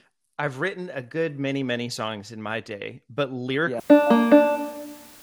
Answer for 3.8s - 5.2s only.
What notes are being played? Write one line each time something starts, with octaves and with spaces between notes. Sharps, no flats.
D4
A#3
D4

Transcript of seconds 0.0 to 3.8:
I've written a good many many songs in my day, but lyric Yes.